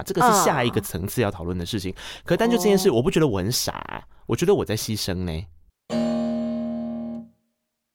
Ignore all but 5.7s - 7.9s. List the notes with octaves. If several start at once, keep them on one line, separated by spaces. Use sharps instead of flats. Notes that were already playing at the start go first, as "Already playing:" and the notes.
D#2 A#2 D#4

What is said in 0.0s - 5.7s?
这个是下一个层次要讨论的事情。可单就这件事，我不觉得我很傻啊，我觉得我在牺牲呢。